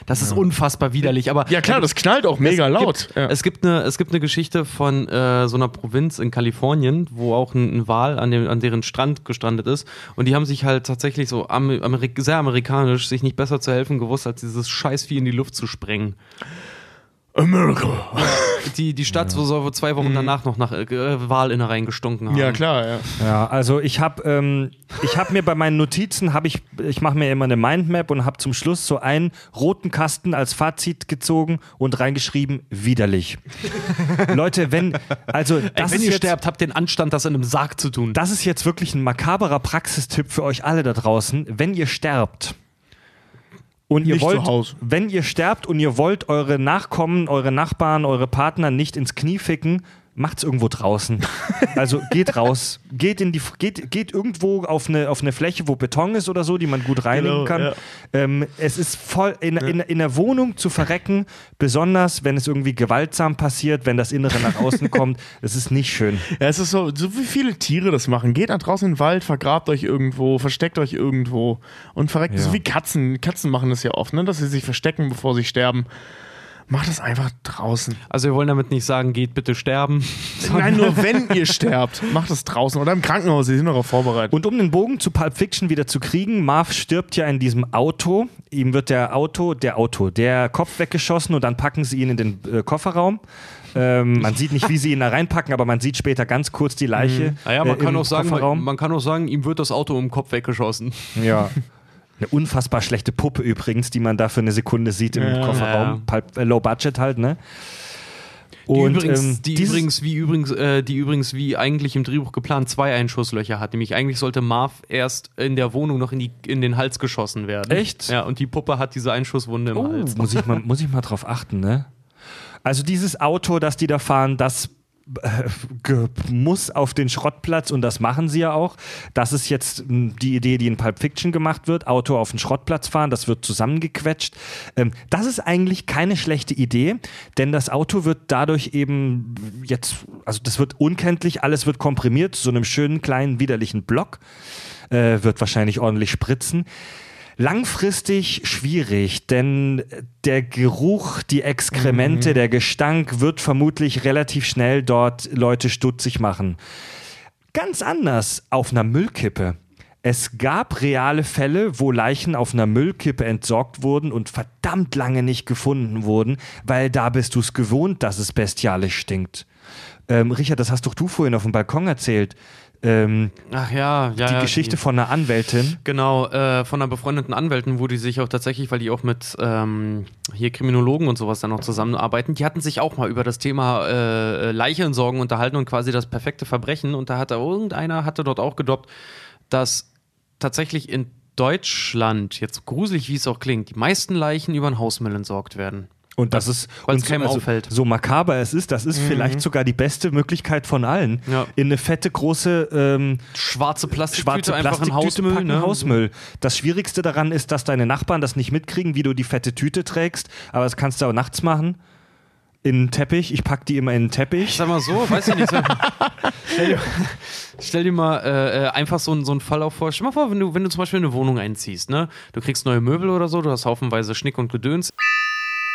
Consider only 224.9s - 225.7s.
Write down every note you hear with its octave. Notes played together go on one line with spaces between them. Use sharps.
D#6 A6 B6 D7 E7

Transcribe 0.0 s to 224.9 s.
Das ist unfassbar widerlich. Aber ja klar, das knallt auch mega es laut. Gibt, ja. es, gibt eine, es gibt eine Geschichte von äh, so einer Provinz in Kalifornien, wo auch ein, ein Wal an, dem, an deren Strand gestrandet ist. Und die haben sich halt tatsächlich so Amer Amerik sehr amerikanisch sich nicht besser zu helfen gewusst, als dieses Scheißvieh in die Luft zu sprengen. America. Die, die Stadt so soll wohl zwei Wochen danach noch nach äh, Walinnereien gestunken haben. Ja, klar, ja. Ja, also ich habe ähm, ich hab mir bei meinen Notizen, habe ich, ich mache mir immer eine Mindmap und habe zum Schluss so einen roten Kasten als Fazit gezogen und reingeschrieben, widerlich. Leute, wenn, also Ey, das wenn ist ihr jetzt, sterbt, habt den Anstand, das in einem Sarg zu tun. das ist jetzt wirklich ein makaberer Praxistipp für euch alle da draußen. Wenn ihr sterbt und ihr Nicht zu wollt, wenn ihr sterbt und ihr wollt eure Nachkommen, eure Nachbarn, eure Partner nicht ins Knie ficken, macht's irgendwo draußen. Also geht raus, geht in die, geht, geht irgendwo auf eine, auf eine Fläche, wo Beton ist oder so, die man gut reinigen Genau, kann. ja. Ähm, es ist voll in, in, in der Wohnung zu verrecken, besonders wenn es irgendwie gewaltsam passiert, wenn das Innere nach außen kommt. Es ist nicht schön. Ja, es ist so, so wie viele Tiere das machen. Geht nach draußen in den Wald, vergrabt euch irgendwo, versteckt euch irgendwo und verreckt. Ja. So wie Katzen. Katzen machen das ja oft, ne? dass sie sich verstecken, bevor sie sterben. Macht das einfach draußen. Also wir wollen damit nicht sagen, geht bitte sterben. Nein, nur wenn ihr sterbt, macht es draußen oder im Krankenhaus. Sie sind darauf vorbereitet. Und um den Bogen zu Pulp Fiction wieder zu kriegen, Marv stirbt ja in diesem Auto. Ihm wird der Auto, der Auto, der Kopf weggeschossen und dann packen sie ihn in den äh, Kofferraum. Ähm, man sieht nicht, wie sie ihn da reinpacken, aber man sieht später ganz kurz die Leiche. Naja, man, äh, kann im auch sagen, man kann auch sagen, ihm wird das Auto im Kopf weggeschossen. Ja. Eine unfassbar schlechte Puppe übrigens, die man da für eine Sekunde sieht im Ja. Kofferraum. Pulp, äh, low Budget halt, ne? Die Und, übrigens, ähm, die, übrigens, wie übrigens, äh, die übrigens wie eigentlich im Drehbuch geplant zwei Einschusslöcher hat. Nämlich eigentlich sollte Marv erst in der Wohnung noch in, die, in den Hals geschossen werden. Echt? Ja, und die Puppe hat diese Einschusswunde im Oh, Hals. muss ich, mal, muss ich mal drauf achten, ne? Also dieses Auto, das die da fahren, das muss auf den Schrottplatz und das machen sie ja auch. Das ist jetzt mh, die Idee, die in Pulp Fiction gemacht wird. Auto auf den Schrottplatz fahren, das wird zusammengequetscht. Ähm, das ist eigentlich keine schlechte Idee, denn das Auto wird dadurch eben jetzt, also das wird unkenntlich, alles wird komprimiert zu so einem schönen kleinen widerlichen Block. Äh, wird wahrscheinlich ordentlich spritzen. Langfristig schwierig, denn der Geruch, die Exkremente, der Gestank wird vermutlich relativ schnell dort Leute stutzig machen. Ganz anders auf einer Müllkippe. Es gab reale Fälle, wo Leichen auf einer Müllkippe entsorgt wurden und verdammt lange nicht gefunden wurden, weil da bist du es gewohnt, dass es bestialisch stinkt. Ähm, Richard, das hast doch du vorhin auf dem Balkon erzählt. Ähm, Ach ja, ja. die ja, Geschichte von einer Anwältin. Genau, äh, von einer befreundeten Anwältin, wo die sich auch tatsächlich, weil die auch mit ähm, hier Kriminologen und sowas dann noch zusammenarbeiten, die hatten sich auch mal über das Thema äh, Leichensorgen unterhalten und quasi das perfekte Verbrechen. Und da hatte irgendeiner, hatte dort auch gedroppt, dass tatsächlich in Deutschland, jetzt gruselig wie es auch klingt, die meisten Leichen über den Hausmüll entsorgt werden. Und das ist und keinem also, auffällt. So makaber es ist, das ist vielleicht sogar die beste Möglichkeit von allen. Ja. In eine fette große ähm, Schwarze Plastiktüte schwarze Plastiktüte Hausmüll. packen, ne? Hausmüll. Das Schwierigste daran ist, dass deine Nachbarn das nicht mitkriegen, wie du die fette Tüte trägst. Aber das kannst du auch nachts machen. In einen Teppich. Ich pack die immer in einen Teppich. Sag mal so, weiß ich nicht. So. stell, dir, stell dir mal äh, äh, einfach so, einen- so einen Fall auch vor. Stell dir mal vor, wenn du, wenn du zum Beispiel in eine Wohnung einziehst, ne? Du kriegst neue Möbel oder so, du hast haufenweise Schnick und Gedöns.